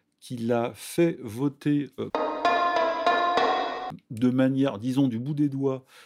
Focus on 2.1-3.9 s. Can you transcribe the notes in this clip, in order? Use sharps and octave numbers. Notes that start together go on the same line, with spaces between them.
D#4
F4
E4
F4
F#4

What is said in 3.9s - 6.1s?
de manière, disons, du bout des doigts